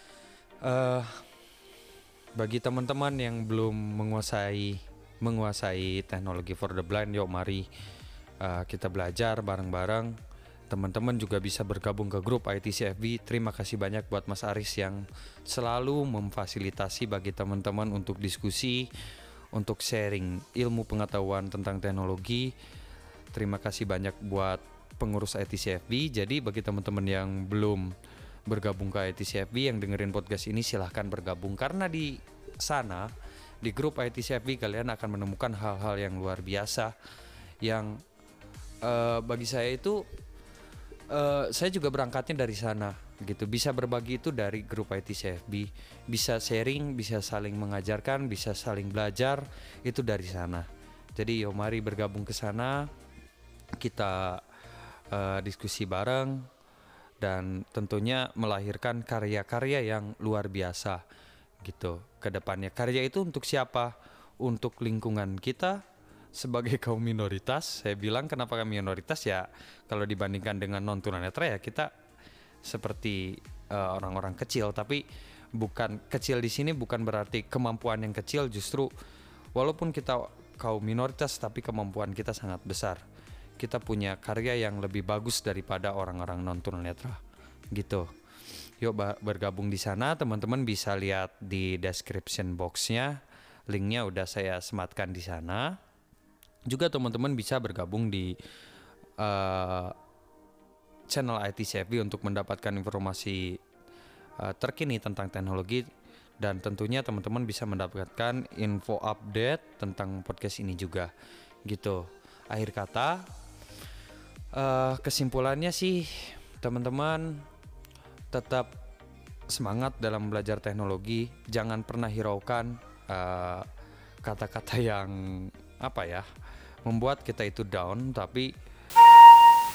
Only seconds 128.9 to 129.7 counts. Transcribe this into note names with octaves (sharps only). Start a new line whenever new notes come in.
A#5